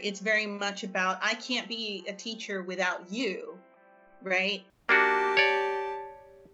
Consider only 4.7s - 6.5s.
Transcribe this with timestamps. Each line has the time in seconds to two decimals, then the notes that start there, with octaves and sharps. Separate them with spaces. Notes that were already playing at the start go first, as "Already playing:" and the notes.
4.89 A#3 D4 F#4 G4 A5
5.37 C#5 D5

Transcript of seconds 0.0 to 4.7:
It's very much about I can't be a teacher without you, right?